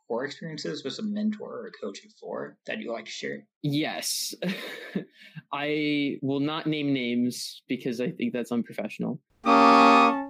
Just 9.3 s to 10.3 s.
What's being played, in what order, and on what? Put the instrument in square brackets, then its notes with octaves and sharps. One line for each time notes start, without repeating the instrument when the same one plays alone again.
[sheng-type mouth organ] A#3 [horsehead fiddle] C#4 A5 [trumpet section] G4 C#6 D#6